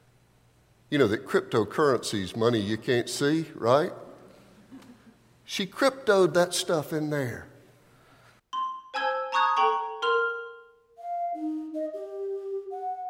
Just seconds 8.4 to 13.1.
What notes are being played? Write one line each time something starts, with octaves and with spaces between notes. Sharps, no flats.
C6
C5 G#5 A5 E6 G#6 G7
A5 A#5 C#6 D#6 F#6 G#6
A4 G5 A#5 C#6
A#4 C6 F6 F7
F5
D#4
D#5
G4
F#5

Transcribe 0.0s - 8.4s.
You know that cryptocurrency is money you can't see, right? She cryptoed that stuff in there.